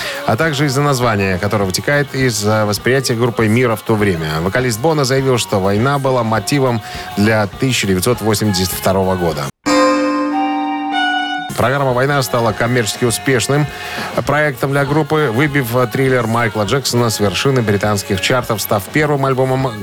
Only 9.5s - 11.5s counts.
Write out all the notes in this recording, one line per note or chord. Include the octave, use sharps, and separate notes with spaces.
B2 D4 D#4 F4 C5
G5 A#5
F#5